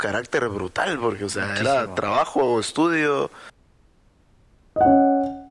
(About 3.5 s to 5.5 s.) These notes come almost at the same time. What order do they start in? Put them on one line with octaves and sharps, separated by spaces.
D#5 F#5 C#4